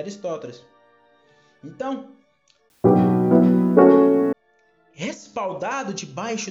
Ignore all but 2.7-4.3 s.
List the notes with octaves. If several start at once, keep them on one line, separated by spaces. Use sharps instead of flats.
B2 F#3 B3 D#4 G4
F#3 B3 E4
A3 C#4 F#4